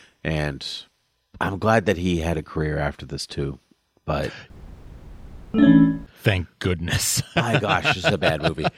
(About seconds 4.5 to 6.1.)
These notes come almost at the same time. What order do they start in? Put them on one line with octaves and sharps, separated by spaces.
A3 D4 C#4 E3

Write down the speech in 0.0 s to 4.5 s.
and I'm glad that he had a career after this too. But